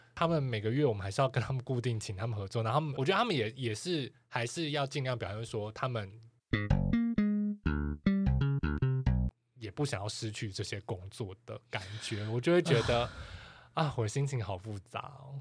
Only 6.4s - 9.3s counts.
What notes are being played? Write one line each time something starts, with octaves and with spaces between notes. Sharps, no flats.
G#2
F#1
A#3
G#3
D2
G3
C2
C#3
D2
C3
B1